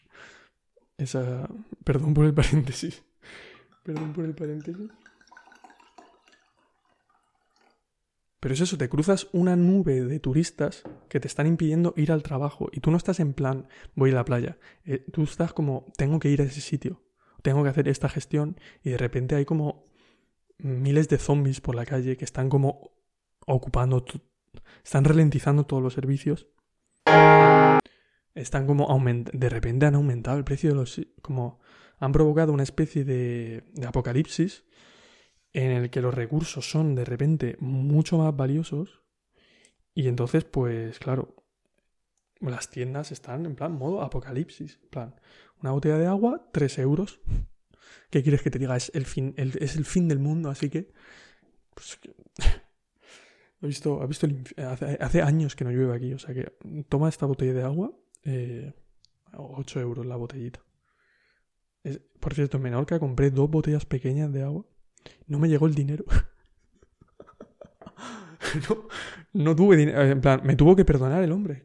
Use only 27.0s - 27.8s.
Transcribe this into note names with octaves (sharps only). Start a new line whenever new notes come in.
D#3 G#4 A#4
C3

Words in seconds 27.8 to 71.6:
Están como de repente han aumentado el precio de los, como han provocado una especie de, de apocalipsis en el que los recursos son de repente mucho más valiosos y entonces, pues claro, las tiendas están en plan modo apocalipsis. En plan, una botella de agua, 3 euros. ¿Qué quieres que te diga? Es el fin, es el fin del mundo, así que... Pues, visto, visto hace, años que no llueve aquí, o sea que toma esta botella de agua, eh, 8 euros la botellita. por cierto, en Menorca compré dos botellas pequeñas de agua. No me llegó el dinero. no, tuve dinero. En plan, me tuvo que perdonar el hombre.